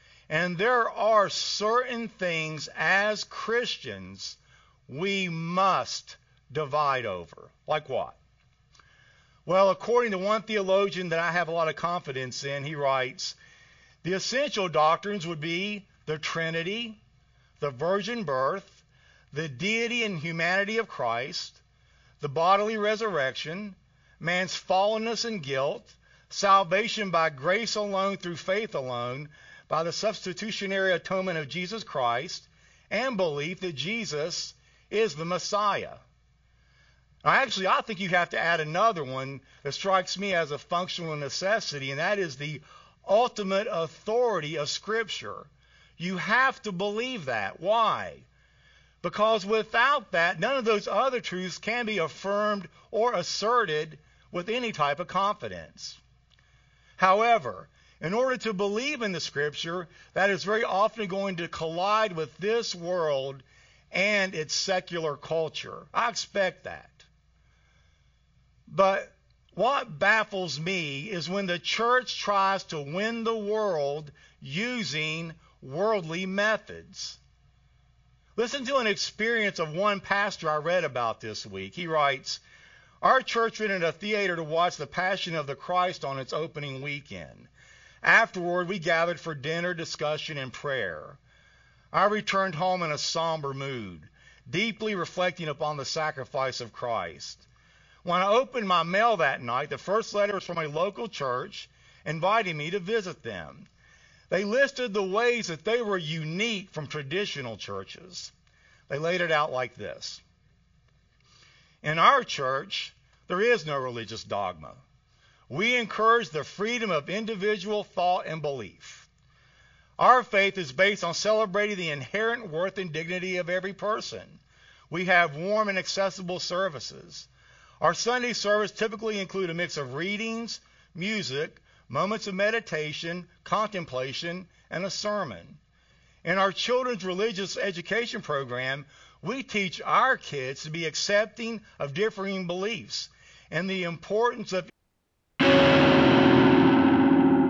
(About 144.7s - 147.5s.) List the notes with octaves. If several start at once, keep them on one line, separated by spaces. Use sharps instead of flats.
C4 C#4 E4 F#4 C#5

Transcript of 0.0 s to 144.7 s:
And there are certain things as Christians we must divide over. Like what? Well, according to one theologian that I have a lot of confidence in, he writes, the essential doctrines would be the Trinity, the virgin birth, the deity and humanity of Christ, the bodily resurrection, man's fallenness and guilt, salvation by grace alone through faith alone, by the substitutionary atonement of Jesus Christ, and belief that Jesus is the Messiah. Actually, I think you have to add another one that strikes me as a functional necessity, and that is the ultimate authority of Scripture. You have to believe that. Why? Because without that, none of those other truths can be affirmed or asserted with any type of confidence. However, in order to believe in the Scripture, that is very often going to collide with this world and its secular culture. I expect that. But what baffles me is when the church tries to win the world using worldly methods. Listen to an experience of one pastor I read about this week. He writes, Our church rented a theater to watch The Passion of the Christ on its opening weekend. Afterward, we gathered for dinner, discussion, and prayer. I returned home in a somber mood, deeply reflecting upon the sacrifice of Christ. When I opened my mail that night, the first letter was from a local church inviting me to visit them. They listed the ways that they were unique from traditional churches. They laid it out like this In our church, there is no religious dogma. We encourage the freedom of individual thought and belief. Our faith is based on celebrating the inherent worth and dignity of every person. We have warm and accessible services. Our Sunday service typically include a mix of readings, music, moments of meditation, contemplation, and a sermon. In our children's religious education program, we teach our kids to be accepting of differing beliefs and the importance of